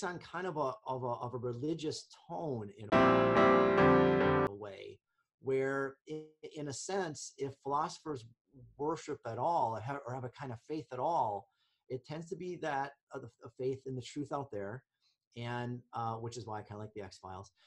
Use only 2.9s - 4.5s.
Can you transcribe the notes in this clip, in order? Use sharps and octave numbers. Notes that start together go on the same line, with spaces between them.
A#1 A#2 G3 C4 E4
A#1 A#2 G3 C4 E4
F2 D3 G3
F2 D3 G3